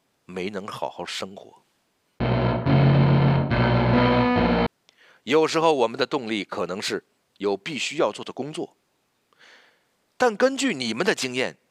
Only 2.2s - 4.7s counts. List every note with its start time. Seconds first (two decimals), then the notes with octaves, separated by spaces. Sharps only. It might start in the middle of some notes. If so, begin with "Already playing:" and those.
Already playing: B1 A#2
2.66 F1 F2 C#3
3.51 B1 A#2
3.93 B3
4.36 A#1 A#2